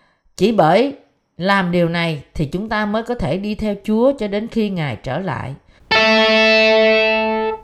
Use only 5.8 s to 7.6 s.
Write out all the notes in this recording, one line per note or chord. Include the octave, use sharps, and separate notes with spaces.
A4 E5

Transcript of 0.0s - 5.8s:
Chỉ bởi làm điều này thì chúng ta mới có thể đi theo Chúa cho đến khi Ngài trở lại.